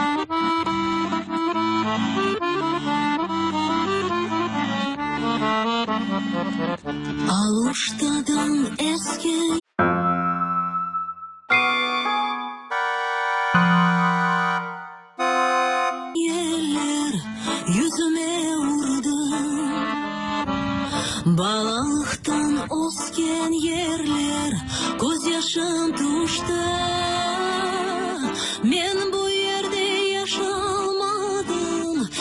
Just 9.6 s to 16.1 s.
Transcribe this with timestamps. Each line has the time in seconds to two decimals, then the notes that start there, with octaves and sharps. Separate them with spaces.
9.79 F2 E6
11.50 B3 C#6 D6 F6 C7 D#7
12.05 G#4
12.71 A#4 D5 F#5 G5 B5 C#6
13.54 F3 C6 D#6 F#6
15.19 C4 F4 F#5 D#6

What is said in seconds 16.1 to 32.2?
yeller yüzüme vurdu yashin tushdi men bu yerda yasholmadim